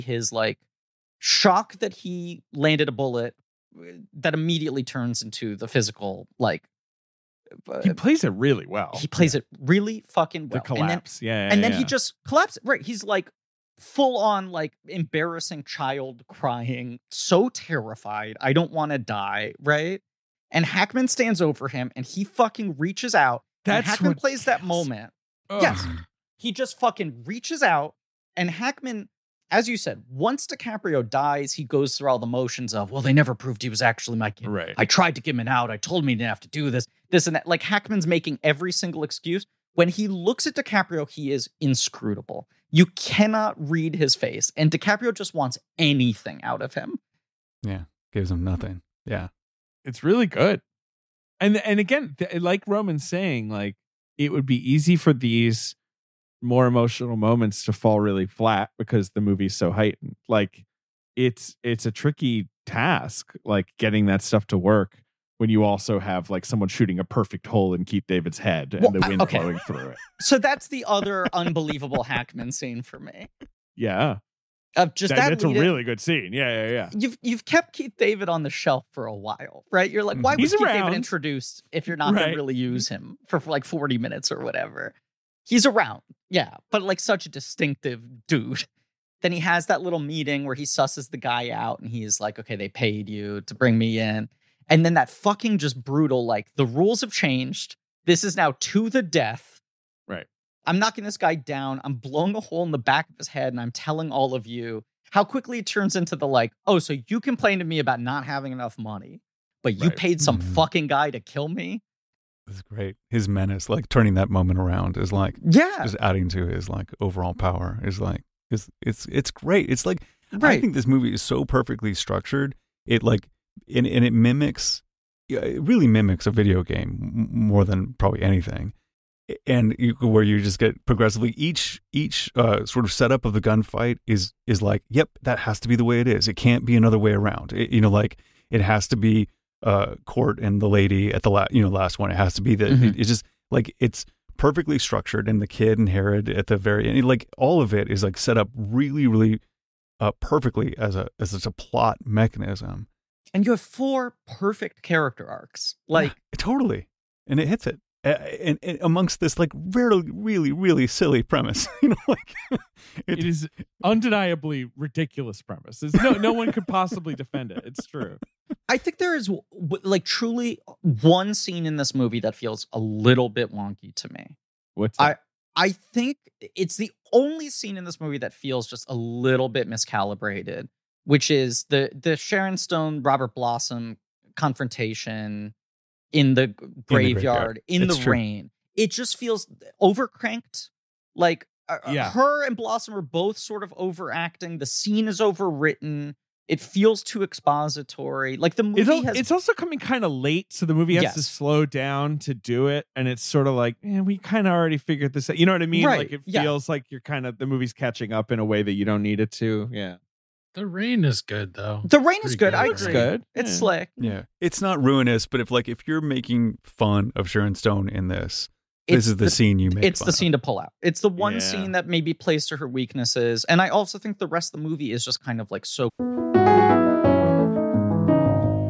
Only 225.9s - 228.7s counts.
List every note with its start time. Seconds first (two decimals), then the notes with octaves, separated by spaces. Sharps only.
225.99 B3
226.17 E4
226.34 G#2 F#4
226.46 G#4
226.52 F#3
226.57 F#4
226.69 B3 E4
226.86 D#4
227.04 F#2 C#4
227.21 E3
227.38 A3
227.56 D#4
227.74 G#2
227.90 E3
228.08 C#3 D#4
228.25 G#1
228.43 G#1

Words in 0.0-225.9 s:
his like shock that he landed a bullet, that immediately turns into the physical like uh, He plays it really well. he plays it really fucking the well. And then, collapse. yeah, yeah, and then yeah. he just collapses. Right. He's like full on like embarrassing child crying, so terrified. I don't want to die. Right. And Hackman stands over him and he fucking reaches out. That's Hackman what plays that moment. Ugh. Yes. He just fucking reaches out and Hackman. As you said, once DiCaprio dies, he goes through all the motions of, well, they never proved he was actually my kid. Right. I tried to get him out. I told him he didn't have to do this, this and that. Like Hackman's making every single excuse. When he looks at DiCaprio, he is inscrutable. You cannot read his face. And DiCaprio just wants anything out of him. Yeah, gives him nothing. Yeah. it's really good. And and again, th- like Roman's saying, like it would be easy for these more emotional moments to fall really flat because the movie's so heightened. Like it's it's a tricky task, like getting that stuff to work when you also have like someone shooting a perfect hole in Keith David's head and Well, the wind okay. blowing through it. So that's the other unbelievable Hackman scene for me. Yeah, Of just That- that, that's a in- really good scene. Yeah, yeah, yeah. You've you've kept Keith David on the shelf for a while, right? You're like, mm, why He's was Keith. David introduced if you're not going to really use him for, for like 40 minutes or whatever? He's around, yeah, but like such a distinctive dude. Then he has that little meeting where he susses the guy out, and he's like, "Okay, they paid you to bring me in," and then that fucking just brutal, like the rules have changed. This is now to the death. Right. I'm knocking this guy down. I'm blowing a hole in the back of his head, and I'm telling all of you how quickly it turns into the like, oh, so you complained to me about not having enough money, but you Right. paid some Mhm. fucking guy to kill me? It's great. His menace, like turning that moment around, is like Yeah. just adding to his like overall power. Is like it's it's it's great. It's like I think this movie is so perfectly structured. It like and, and it mimics, it really mimics a video game more than probably anything. And you, where you just get progressively each each uh, sort of setup of the gunfight is is like, yep, that has to be the way it is. It can't be another way around. It, you know, like it has to be uh, Cort and the lady at the last you know last one. It has to be that. Mhm. It, it's just like it's perfectly structured, and the kid and Herod at the very end, like all of it is like set up really, really uh, perfectly as a as a plot mechanism. And you have four perfect character arcs. Like, Yeah, totally, and it hits it. Uh, and, and amongst this like really, really, really silly premise, you know, like it, It is undeniably ridiculous premise. It's no no one could possibly defend it. It's true. I think there is w- w- like truly one scene in this movie that feels a little bit wonky to me. What's I- that? I think it's the only scene in this movie that feels just a little bit miscalibrated, which is the the Sharon Stone Robert Blossom confrontation in the graveyard graveyard. in the, rain. It just feels overcranked. Like uh, uh, Yeah. her and Blossom are both sort of overacting. The scene is overwritten. It feels too expository. Like the movie It's, al- has it's also coming kind of late, so the movie has to slow down to do it, and it's sort of like, eh, we kind of already figured this out. You know what I mean? Right, Like it yeah. feels like you're kind of the movie's catching up in a way that you don't need it to. Yeah, The rain is good though. the rain is good. good. I Looks agree. good. It's Yeah. slick. yeah, it's not ruinous, but if like if you're making fun of Sharon Stone in this, It's this is the, scene you make. it's fun the of. scene to pull out. It's the one Yeah. scene that maybe plays to her weaknesses. And I also think the rest of the movie is just kind of like so